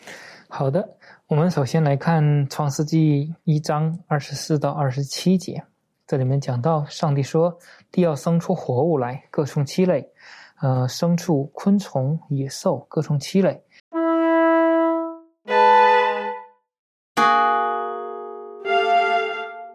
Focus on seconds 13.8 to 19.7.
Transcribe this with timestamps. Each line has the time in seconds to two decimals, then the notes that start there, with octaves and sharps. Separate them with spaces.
13.95 E4
15.48 G#3 B4 A5
17.17 A#3 F#4 G#4
18.64 G4 A4 F5